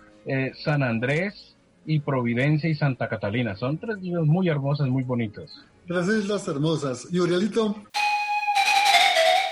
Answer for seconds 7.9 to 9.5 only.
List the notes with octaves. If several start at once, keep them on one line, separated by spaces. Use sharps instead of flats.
G#5
G5
G#5
G5
G5
F5
F#5
E5
F#5
G5